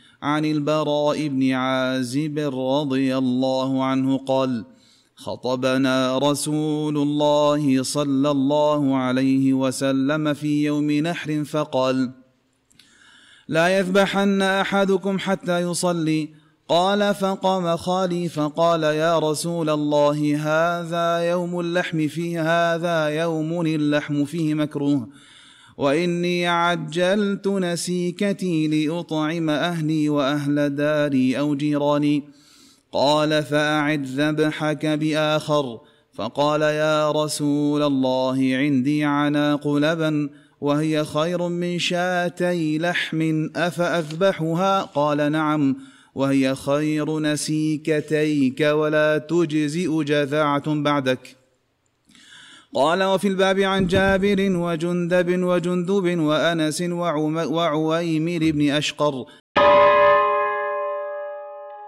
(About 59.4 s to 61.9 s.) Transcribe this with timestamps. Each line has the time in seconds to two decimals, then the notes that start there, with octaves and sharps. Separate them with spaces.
59.57 G#4 D5 B5 C6 D#6